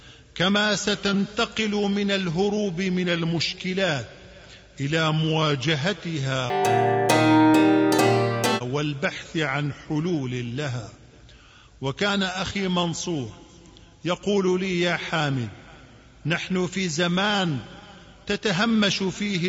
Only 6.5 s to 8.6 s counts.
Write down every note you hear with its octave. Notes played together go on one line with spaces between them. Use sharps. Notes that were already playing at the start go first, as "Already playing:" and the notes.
Already playing: D3 G3 D4
A#2
A#2 D#3 D#4
G3
A4
A#2 G3 G4
G3 A3 A4